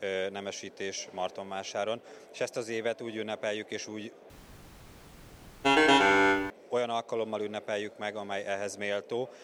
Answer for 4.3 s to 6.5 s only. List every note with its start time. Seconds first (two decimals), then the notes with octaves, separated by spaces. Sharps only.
5.65 C#3
5.76 D#3
5.88 C#3
5.99 G2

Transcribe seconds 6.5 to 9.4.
olyan alkalommal ünnepeljük meg, amely ehhez méltó.